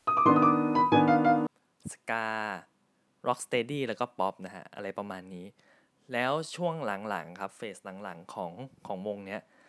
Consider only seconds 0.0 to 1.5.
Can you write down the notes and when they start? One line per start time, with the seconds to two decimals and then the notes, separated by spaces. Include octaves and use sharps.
0.07 D#6
0.17 D6
0.25 D#3 B3 D4 C6
0.36 D#6
0.42 D6
0.75 B5
0.92 D#3 B3 D4 G#5
1.08 F5
1.24 F5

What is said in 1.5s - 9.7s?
ska rocksteady แล้วก็ป๊อปนะฮะ อะไรประมาณนี้ แล้วช่วง หลังๆครับ phase หลังๆของ ของวงเนี้ย